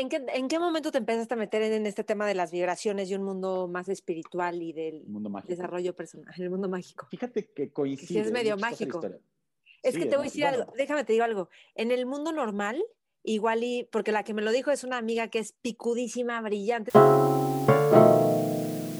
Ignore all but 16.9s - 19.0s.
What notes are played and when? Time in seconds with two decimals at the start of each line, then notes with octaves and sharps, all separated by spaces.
16.95 C#3 C4 E4 F#4
17.68 D3 C#5 D5 F5
17.91 B2 D#3 F3 A3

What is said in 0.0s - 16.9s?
¿En qué, ¿En qué momento te empezaste a meter en, este tema de las vibraciones y un mundo más espiritual y del desarrollo personal, el mundo mágico? Fíjate que coincide. es medio mágico. Es que te voy a decir algo, déjame te digo algo. En el mundo normal, igual y, porque la que me lo dijo es una amiga que es picudísima, brillante,